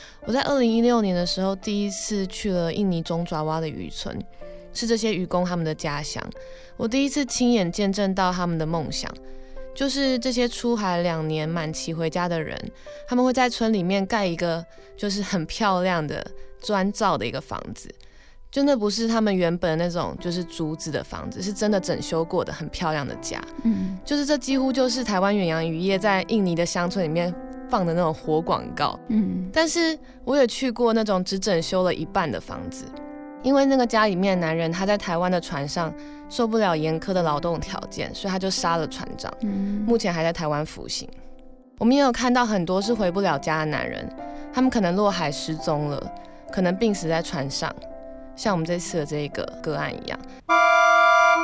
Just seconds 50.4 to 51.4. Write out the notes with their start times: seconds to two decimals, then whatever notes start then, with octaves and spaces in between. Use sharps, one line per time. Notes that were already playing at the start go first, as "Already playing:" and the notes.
50.49 E4 F5 D6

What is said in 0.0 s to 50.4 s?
我在二零一六年的时候第一次去了印尼中爪哇的渔村，是这些渔工他们的家乡。我第一次亲眼见证到他们的梦想，就是这些出海两年满期回家的人，他们会在村里面盖一个就是很漂亮的砖造的一个房子。就那不是他们原本那种就是竹子的房子，是真的整修过的很漂亮的家。嗯，就是这几乎就是台湾远洋渔业在印尼的乡村里面放的那种活广告。嗯，但是我也去过那种只整修了一半的房子，因为那个家里面男人他在台湾的船上受不了严苛的劳动条件，所以他就杀了船长。嗯，目前还在台湾服刑。我们也有看到很多是回不了家的男人，他们可能落海失踪了，可能病死在船上。像我们这次的这个个案一样，